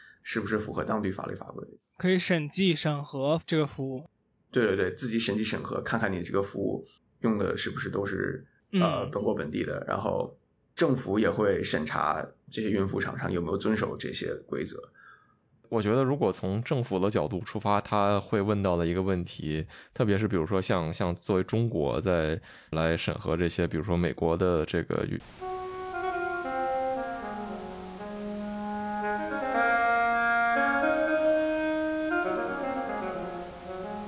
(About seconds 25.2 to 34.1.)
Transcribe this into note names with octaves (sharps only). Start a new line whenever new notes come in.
F#4
F4
F#4
F4
C4
A#3
G#3
G#3
F#3
G#3
G#3
D#4
C#4
C4
A#3
C#4
D#4
D#4
F4
F#3
A#3
C#4
C4
A#3
G#3
F#3
F3
F#3
G#3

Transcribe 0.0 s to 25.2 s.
是不是符合当地法律法规。可以审计审核这个服务。对对对，自己审计审核，看看你这个服务用的是不是都是呃嗯本国本地的，然后政府也会审查这些云服务厂商有没有遵守这些规则。我觉得，如果从政府的角度出发，他会问到的一个问题，特别是比如说像像作为中国在来审核这些，比如说美国的这个